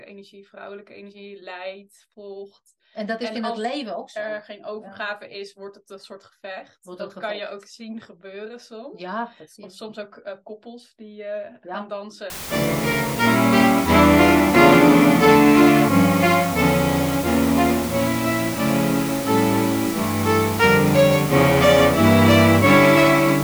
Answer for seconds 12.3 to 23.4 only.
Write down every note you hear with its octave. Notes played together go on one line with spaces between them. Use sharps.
D2 C#3 E3 D5
A#4
A#2 G3 C#4 E4 A#4
G4
E2 E3 G3 D4 E4
F4
E2 C#3 F3 A3 D4 F4
D3 A3 D4 A4
F4
G2 F3 C#4
F4
E2 D3 F3 C#4 A4
E2 C#3 E3 A#3 C#4 F4
F4
A#2 F3 C#4 E4 C#5
E5
C#3 F3 A3 C#4 E4 D5
A2 G3 C#4 E4 A4
G2 E3 A3
A4
F2 D3 G3 A#4
C#5
E2 C#3 F3 C#4
D5
G2 E3 A#3 E4
D5
D3 G3 C#4 E4 C#5
E5